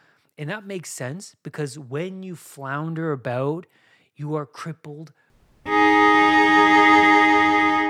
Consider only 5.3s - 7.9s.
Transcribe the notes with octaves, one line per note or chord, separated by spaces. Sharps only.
D#4 G#4